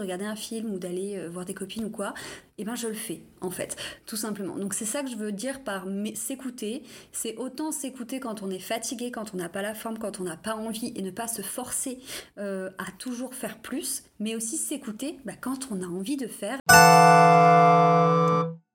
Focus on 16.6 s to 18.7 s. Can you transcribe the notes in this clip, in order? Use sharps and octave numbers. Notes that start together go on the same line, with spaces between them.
D3 E3 F5 F#5 A5 D6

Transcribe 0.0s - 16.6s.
regarder un film ou d'aller euh, voir des copines ou quoi. Eh ben, je le fais en fait, tout simplement. Donc c'est ça que je veux dire par s'écouter. C'est autant s'écouter quand on est fatigué, quand on n'a pas la forme, quand on n'a pas envie et ne pas se forcer euh, à toujours faire plus, mais aussi s'écouter bah, quand on a envie de faire